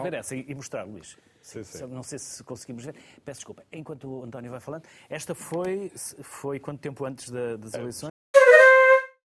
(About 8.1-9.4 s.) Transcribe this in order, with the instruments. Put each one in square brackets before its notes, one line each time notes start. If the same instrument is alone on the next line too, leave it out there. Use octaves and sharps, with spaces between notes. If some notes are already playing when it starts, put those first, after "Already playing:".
[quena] C#5
C5
B4
D#5
C5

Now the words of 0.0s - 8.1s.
Posso ver essa e mostrar, Luís? Sim, sim. Não sei se conseguimos ver. Peço desculpa. Enquanto o António vai falando, esta foi, foi quanto tempo antes da, das eleições?